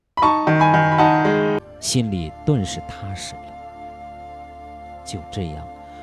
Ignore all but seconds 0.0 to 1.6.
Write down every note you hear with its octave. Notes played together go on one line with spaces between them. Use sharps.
B5
D#4 A5 C#6
D#3
G#5 B5
D#3
B5
D#4 F#5 A5
G#3